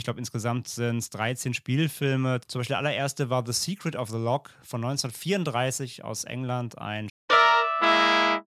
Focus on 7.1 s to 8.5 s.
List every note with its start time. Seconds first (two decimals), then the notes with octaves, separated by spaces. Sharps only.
7.30 A#4 D5 E5
7.81 G#3 A#3 E4